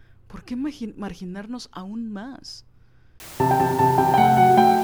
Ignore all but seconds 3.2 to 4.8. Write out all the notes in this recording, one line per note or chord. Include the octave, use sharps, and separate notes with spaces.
C3 A5
G5
C3 A5
C3 A5
C3 G5
G5
A3 F#5
F#3 F#5
A3 G5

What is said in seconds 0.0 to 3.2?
¿por qué marginarnos aún más?